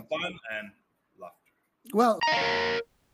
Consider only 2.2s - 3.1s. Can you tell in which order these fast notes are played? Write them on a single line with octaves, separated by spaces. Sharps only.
A#5 D#5 F5 C#5 A#4